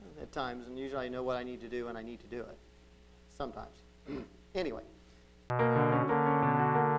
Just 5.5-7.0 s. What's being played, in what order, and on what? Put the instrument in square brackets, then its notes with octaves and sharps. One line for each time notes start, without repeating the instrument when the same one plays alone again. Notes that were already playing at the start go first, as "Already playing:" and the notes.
Already playing: [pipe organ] B2
[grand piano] A#3
D3
C#4
[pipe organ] D3 [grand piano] A#3
[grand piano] C#4
B2
F#4
A#3